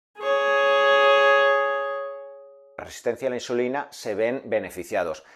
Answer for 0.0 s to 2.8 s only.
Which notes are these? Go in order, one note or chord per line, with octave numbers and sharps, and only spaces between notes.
G#4 C#5